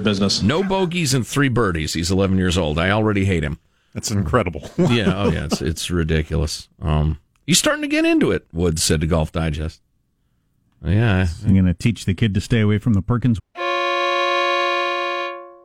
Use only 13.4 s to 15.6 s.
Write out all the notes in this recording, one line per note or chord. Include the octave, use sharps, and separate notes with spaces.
F4 C#5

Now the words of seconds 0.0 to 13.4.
business. No bogeys and three birdies. He's 11 years old. I already hate him. That's incredible. yeah, oh yeah, it's it's ridiculous. Um, he's starting to get into it. Woods said to Golf Digest. Yeah, I'm going to teach the kid to stay away from the Perkins